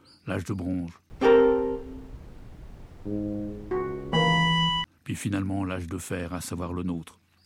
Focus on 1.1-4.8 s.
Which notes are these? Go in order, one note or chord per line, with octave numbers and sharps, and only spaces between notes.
C4 G4 A4 A#4 A#5
G#2
C#2 F#4
D#3 E3 A#3 B5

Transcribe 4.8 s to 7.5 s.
puis finalement l'âge de fer, à savoir le nôtre,